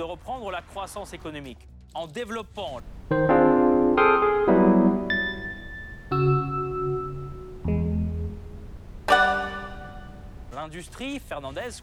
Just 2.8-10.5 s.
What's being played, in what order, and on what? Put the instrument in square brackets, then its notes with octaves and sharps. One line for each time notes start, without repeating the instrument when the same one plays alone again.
[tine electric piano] D#3 C5
C4 D4 F4 G#4
G#4 A4 G5 C6 D#6 F6
G#4
F#3 G3 B3 E4
A6
[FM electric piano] C#3 F#4 E6
E2 G#3
[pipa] G3 D5 F#5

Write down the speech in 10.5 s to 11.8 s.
l'industrie, Fernandez